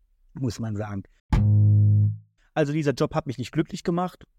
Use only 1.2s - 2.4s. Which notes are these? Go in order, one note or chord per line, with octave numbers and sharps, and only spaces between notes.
G#2 D#3